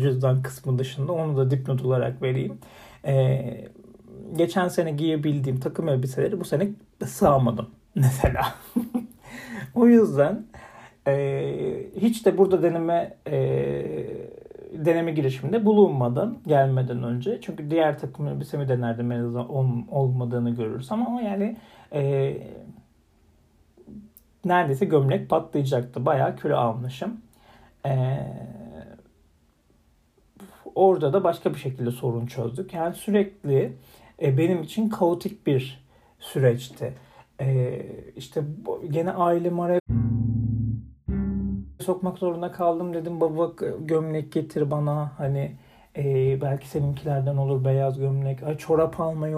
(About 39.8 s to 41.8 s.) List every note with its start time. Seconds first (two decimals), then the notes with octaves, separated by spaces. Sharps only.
39.89 C#2 A2 C3 A#3
41.08 C#2 G#2 C#3 G3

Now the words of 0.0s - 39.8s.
cüzdan kısmı dışında onu da dipnot olarak vereyim. E, geçen sene giyebildiğim takım elbiseleri bu sene sığamadım mesela. o yüzden e, hiç de burada deneme e, deneme girişiminde bulunmadım gelmeden önce. Çünkü diğer takım elbisemi denerdim en azından olmadığını görürsem ama yani e, neredeyse gömlek patlayacaktı. Bayağı kilo almışım. E, orada da başka bir şekilde sorun çözdük. Yani sürekli e, benim için kaotik bir süreçti. Ee, işte gene ailemi araya